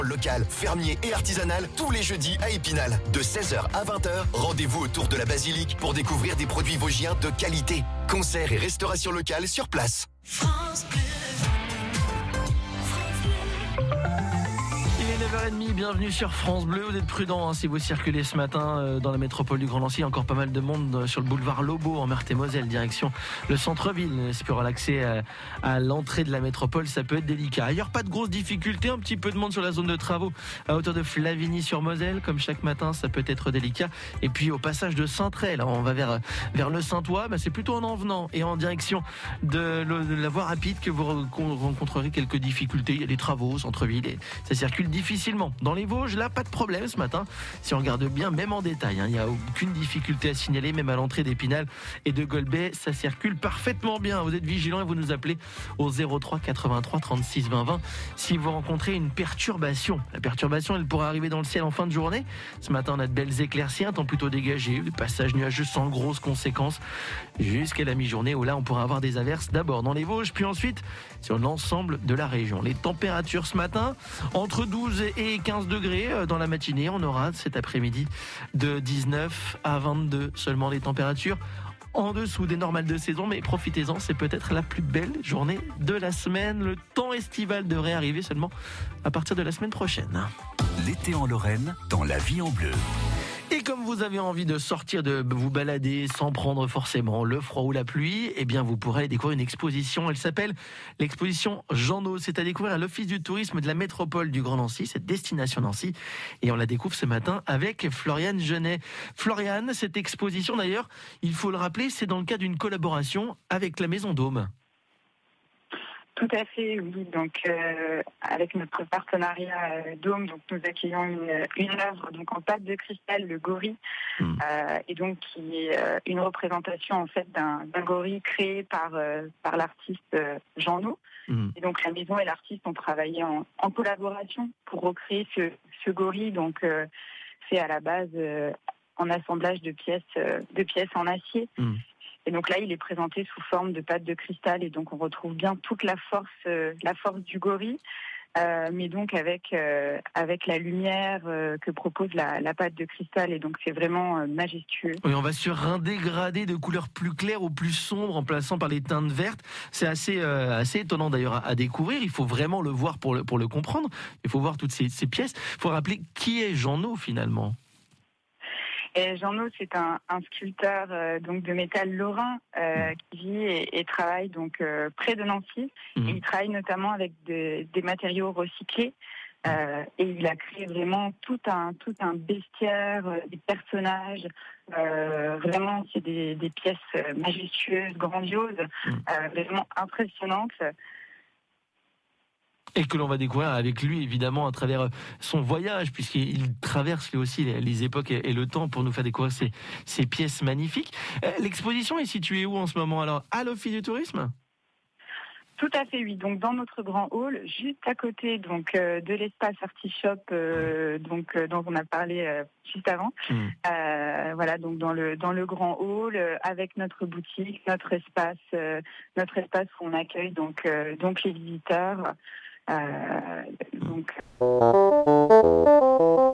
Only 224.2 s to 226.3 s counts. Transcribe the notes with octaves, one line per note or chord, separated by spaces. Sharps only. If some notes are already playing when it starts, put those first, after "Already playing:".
B2
A#2
G3
D4
D3
A3
E2
D4
C4
E3
C4